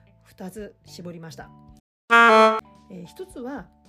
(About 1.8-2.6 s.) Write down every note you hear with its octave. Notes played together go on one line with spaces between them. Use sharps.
A#3
A3